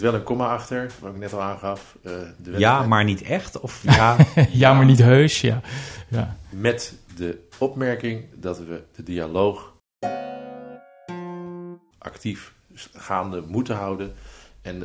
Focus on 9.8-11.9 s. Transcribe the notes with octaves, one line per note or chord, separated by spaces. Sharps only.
D2 B3 C#5 D#5 F5 F#5
F3